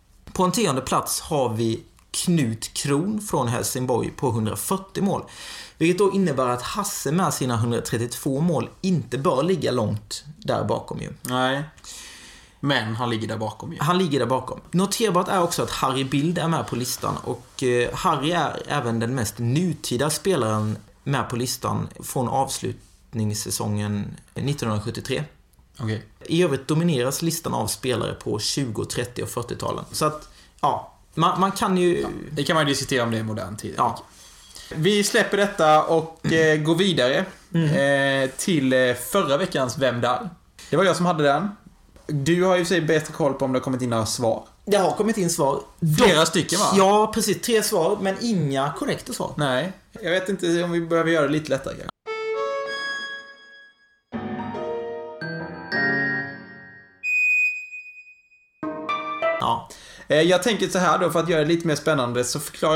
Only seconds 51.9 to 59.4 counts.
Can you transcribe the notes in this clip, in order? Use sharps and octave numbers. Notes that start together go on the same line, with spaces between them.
A4
C#5
G#6
G#1 D2 B3
A#5
F4 A#4 D#5
E3 G6
F2
F#2 A2 C#3 G4 F5 G6 G#6 A#6
D#7
D#4
D6
E5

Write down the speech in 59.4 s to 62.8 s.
Ja, Eh, Jag tänker så här då, för att göra det lite mer spännande så förklarar